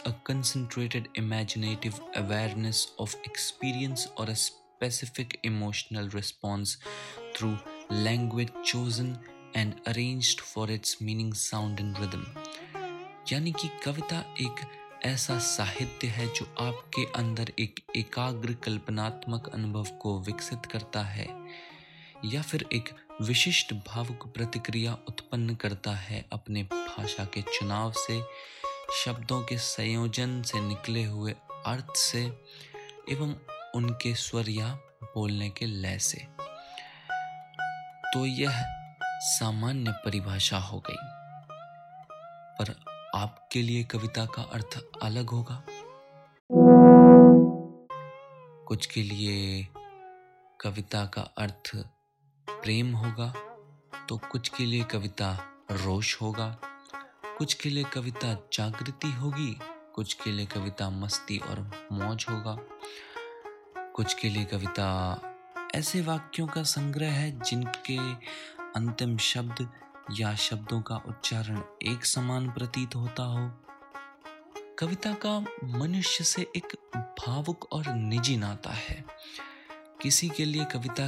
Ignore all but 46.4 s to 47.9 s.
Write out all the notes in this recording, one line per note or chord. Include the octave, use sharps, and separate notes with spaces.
E3 F#3 B3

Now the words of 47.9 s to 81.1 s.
कुछ के लिए कविता का अर्थ प्रेम होगा तो कुछ के लिए कविता रोष होगा, कुछ के लिए कविता जागृति होगी, कुछ के लिए कविता मस्ती और मौज होगा, कुछ के लिए कविता ऐसे वाक्यों का संग्रह है जिनके अंतिम शब्द या शब्दों का उच्चारण एक समान प्रतीत होता हो? कविता का मनुष्य से एक भावुक और निजी नाता है। किसी के लिए कविता